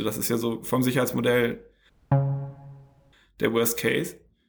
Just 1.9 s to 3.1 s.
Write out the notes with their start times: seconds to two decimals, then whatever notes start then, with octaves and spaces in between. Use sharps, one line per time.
2.11 C#3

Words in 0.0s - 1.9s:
Das ist ja so vom Sicherheitsmodell